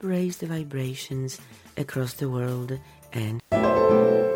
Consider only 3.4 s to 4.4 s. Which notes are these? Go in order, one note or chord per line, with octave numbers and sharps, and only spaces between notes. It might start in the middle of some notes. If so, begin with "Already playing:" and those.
B2 F#3 A3 E4 G4 E5
C5
A4
B2 F#3 A3 E4 G4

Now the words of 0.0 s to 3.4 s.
raise the vibrations across the world and